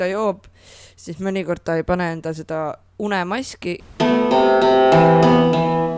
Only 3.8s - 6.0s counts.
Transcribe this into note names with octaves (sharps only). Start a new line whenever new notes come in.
A3 B3
C3
C3
E3
B3
E3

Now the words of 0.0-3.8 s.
ta joob, siis mõnikord ta ei pane enda seda unemaski